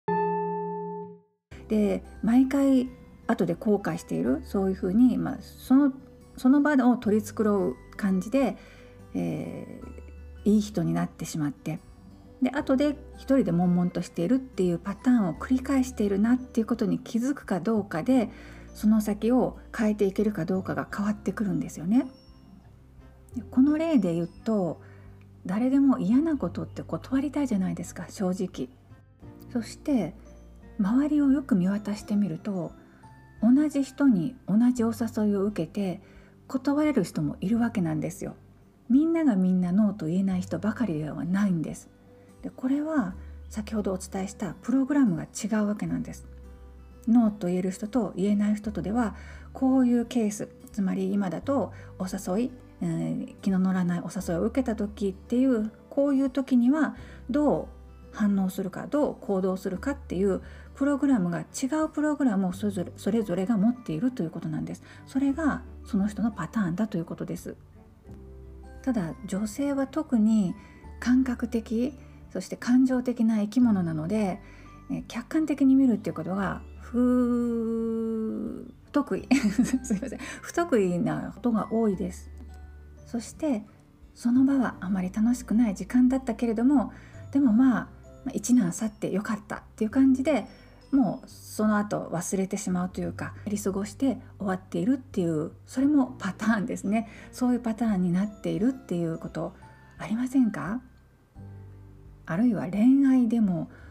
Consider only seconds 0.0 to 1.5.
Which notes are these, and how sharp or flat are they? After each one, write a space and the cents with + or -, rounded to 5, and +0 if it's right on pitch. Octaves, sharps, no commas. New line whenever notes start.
F3 +0 G#4 +0 A5 +0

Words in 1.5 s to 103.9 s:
で毎回後で後悔しているそういうふうに、まあ、そのその場を取り繕う感じで、えー、いい人になってしまってで後で一人で悶々としているっていうパターンを繰り返しているなっていうことに気づくかどうかでその先を変えていけるかどうかが変わってくるんですよね。この例で言うと誰でも嫌なことって断りたいじゃないですか正直。そして周りをよく見渡してみると同じ人に同じお誘いを受けて断れる人もいるわけなんですよ。みんながみんなノーと言えない人ばかりではないんです。でこれは先ほどお伝えしたプログラムが違うわけなんです。ノーと言える人と言えない人とではこういうケースつまり今だとお誘い、えー、気の乗らないお誘いを受けた時っていうこういう時にはどう反応するかどう行動するかっていうプログラムが違うプログラムをそれぞれそれぞれが持っているということなんですそれがその人のパターンだということですただ女性は特に感覚的そして感情的な生き物なので客観的に見るっていうことが不得意。すいません。不得意なことが多いです。そしてその場はあまり楽しくない時間だったけれどもでもまあ一難去ってよかったっていう感じでもうその後忘れてしまうというかやり過ごして終わっているっていうそれもパターンですね。そういうパターンになっているっていうことありませんか？あるいは恋愛でも